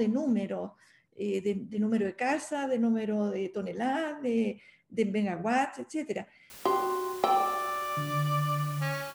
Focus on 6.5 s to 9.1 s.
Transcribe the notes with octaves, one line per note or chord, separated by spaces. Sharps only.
F#4 G4 C6
D5 G5 E6
D3
C#4